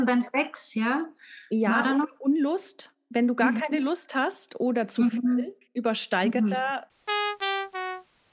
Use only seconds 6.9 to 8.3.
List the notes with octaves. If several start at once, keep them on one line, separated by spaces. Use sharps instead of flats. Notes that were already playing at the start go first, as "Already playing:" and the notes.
G#4
G4
F#4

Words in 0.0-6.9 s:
ja. beim Sex, ja? Ja, Unlust, wenn du gar mhm. keine Lust hast oder zu mhm. viel übersteigerter